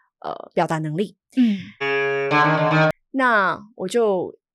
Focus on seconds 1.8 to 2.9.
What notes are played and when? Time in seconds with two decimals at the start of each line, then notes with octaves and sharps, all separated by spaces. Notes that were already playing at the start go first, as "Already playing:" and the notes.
Already playing: C#3
2.31 D3
2.44 D#3
2.57 D3
2.71 D#3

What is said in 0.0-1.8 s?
呃表达能力，嗯。